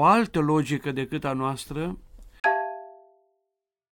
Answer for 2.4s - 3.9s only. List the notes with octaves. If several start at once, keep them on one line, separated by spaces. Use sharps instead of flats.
G4 E5 F5 A5 G#6 D#7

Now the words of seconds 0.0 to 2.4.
altă logică decât a noastră,